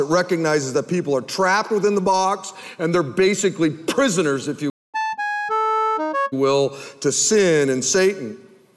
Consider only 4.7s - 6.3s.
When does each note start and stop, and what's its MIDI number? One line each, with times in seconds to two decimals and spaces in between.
4.95 5.12 81
5.18 5.48 80
5.49 5.97 69
5.98 6.12 63
6.14 6.26 73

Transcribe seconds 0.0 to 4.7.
It recognizes that people are trapped within the box and they're basically prisoners, if you